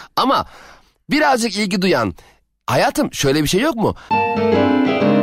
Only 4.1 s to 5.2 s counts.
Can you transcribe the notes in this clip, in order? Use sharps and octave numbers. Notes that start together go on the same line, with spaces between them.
A#3 A5
A3 A#3
C4 D4 E4 F4 G#4
G#4 B4 E5 F5 G5
C#3 G#3 A#3 C4 D4 D#4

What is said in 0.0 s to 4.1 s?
Ama birazcık ilgi duyan hayatım şöyle bir şey yok mu?